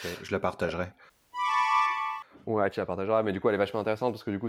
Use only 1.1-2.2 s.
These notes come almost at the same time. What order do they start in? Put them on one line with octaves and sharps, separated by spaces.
B5 D6 C#6 A5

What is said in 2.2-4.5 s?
Ouais, tu la partageras, mais du coup elle est vachement intéressante parce que du coup